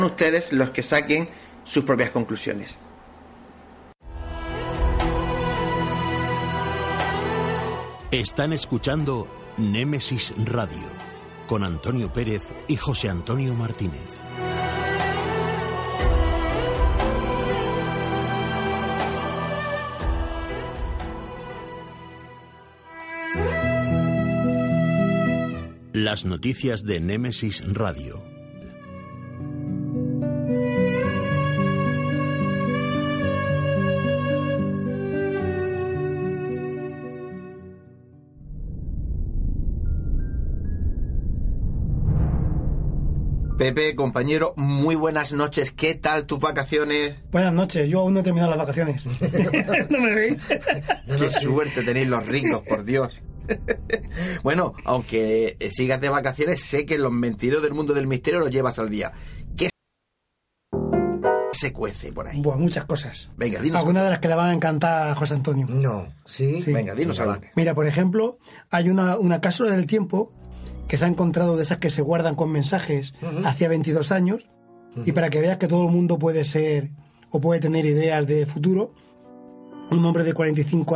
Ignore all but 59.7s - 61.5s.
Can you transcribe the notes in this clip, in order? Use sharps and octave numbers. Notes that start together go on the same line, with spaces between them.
D#1
D2 G3 F4
G4 A4 B4 D#5 F#5 A#5